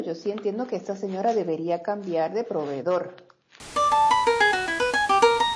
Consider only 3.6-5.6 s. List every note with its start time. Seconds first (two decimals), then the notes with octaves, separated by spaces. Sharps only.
3.76 D5
3.92 A5
4.11 B5
4.27 A#4
4.40 G#4
4.53 F#4
4.68 E4
4.80 B4
4.93 G#5
5.09 G4
5.22 A#4
5.40 A#5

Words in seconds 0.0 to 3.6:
Yo sí entiendo que esta señora debería cambiar de proveedor.